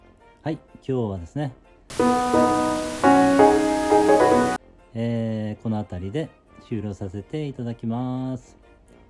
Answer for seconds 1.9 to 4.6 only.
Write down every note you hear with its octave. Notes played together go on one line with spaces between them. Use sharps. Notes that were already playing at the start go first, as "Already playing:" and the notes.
B3
B3 D#4
C#4 F#4
D#4 G#4
D#4 G#4
G#4 C#5
F#4 B4
B3